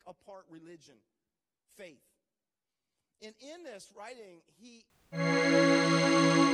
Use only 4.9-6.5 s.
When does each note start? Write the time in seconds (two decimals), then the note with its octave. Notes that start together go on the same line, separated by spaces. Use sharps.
5.12 E3 C#4 C#5 C7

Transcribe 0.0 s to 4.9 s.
apart religion, faith. And in this writing, he,